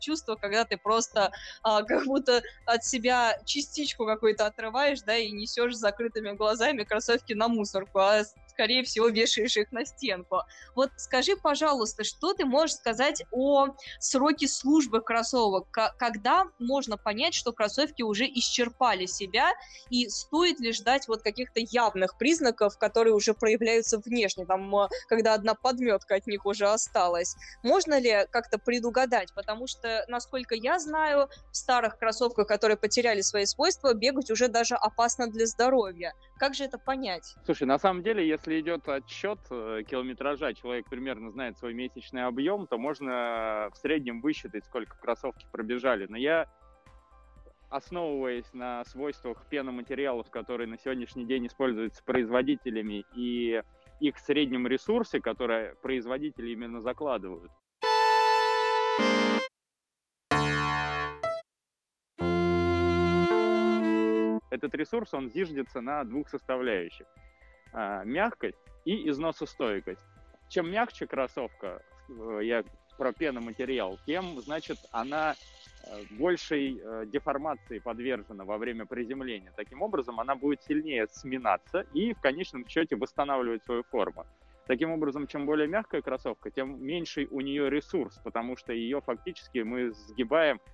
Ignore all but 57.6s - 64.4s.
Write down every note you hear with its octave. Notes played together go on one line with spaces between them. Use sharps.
A4 B4 A5
G#3 A#3 D4 C5
D2
E5
F2 F4
A3
E4